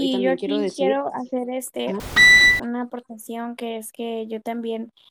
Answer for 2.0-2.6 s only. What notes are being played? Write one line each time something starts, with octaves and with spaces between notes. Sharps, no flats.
B6